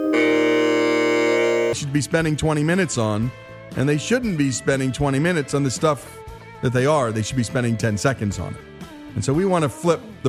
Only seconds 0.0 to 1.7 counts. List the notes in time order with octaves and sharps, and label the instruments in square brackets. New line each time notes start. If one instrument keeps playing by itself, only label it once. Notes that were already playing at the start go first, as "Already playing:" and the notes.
Already playing: [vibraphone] D#4 G4 C5 D#5
[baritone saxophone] A#2
[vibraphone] F4 C5 D#5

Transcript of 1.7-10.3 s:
should be spending 20 minutes on. And they shouldn't be spending 20 minutes on the stuff that they are. They should be spending 10 seconds on it. And so we want to flip the